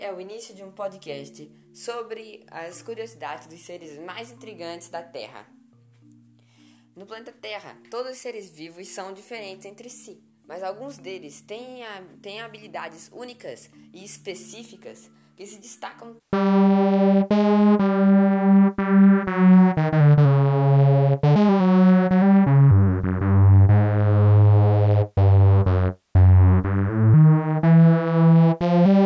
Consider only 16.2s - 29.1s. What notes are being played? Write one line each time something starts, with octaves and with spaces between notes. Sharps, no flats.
G3
G#3
G3
G3
F#3
D#3
D#3
D3
D3
C#3
D3
G#3
G3
F#3
F#3
G3
C#3
G2
F#2
F#2
G2
G#2
G2
F#2
F#2
G2
A2
D#3
E3
F3
G3